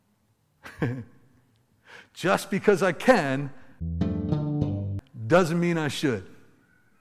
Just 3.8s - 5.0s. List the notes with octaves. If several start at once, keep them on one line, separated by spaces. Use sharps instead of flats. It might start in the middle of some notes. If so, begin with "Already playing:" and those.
Already playing: E2
G2 F3 A3
D3
G2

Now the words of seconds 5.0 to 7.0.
doesn't mean I should.